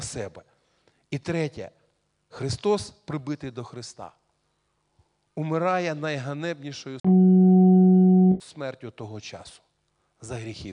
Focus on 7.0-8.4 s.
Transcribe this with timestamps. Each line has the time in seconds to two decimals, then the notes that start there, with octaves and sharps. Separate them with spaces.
7.05 F#3